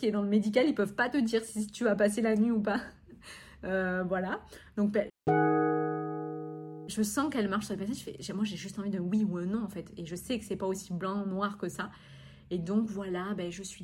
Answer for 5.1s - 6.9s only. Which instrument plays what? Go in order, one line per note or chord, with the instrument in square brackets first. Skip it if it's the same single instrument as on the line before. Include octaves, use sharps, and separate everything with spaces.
[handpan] D#3 G#4 F#5